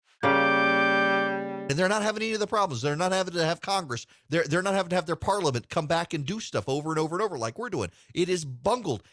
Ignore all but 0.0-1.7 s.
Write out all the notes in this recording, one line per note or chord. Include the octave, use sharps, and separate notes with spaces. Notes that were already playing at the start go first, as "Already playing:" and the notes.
C#3 G3 A#3 D6 G6